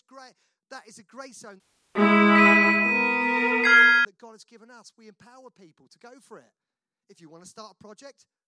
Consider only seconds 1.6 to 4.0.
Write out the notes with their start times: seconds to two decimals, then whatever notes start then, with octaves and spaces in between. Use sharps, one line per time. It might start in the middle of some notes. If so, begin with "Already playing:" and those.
1.96 G#3 E4
2.35 B6 D#7
2.85 B3 A#4
3.64 F6 G#6 C7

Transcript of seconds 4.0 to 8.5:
that God has given us. We empower people to go for it. If you want to start a project,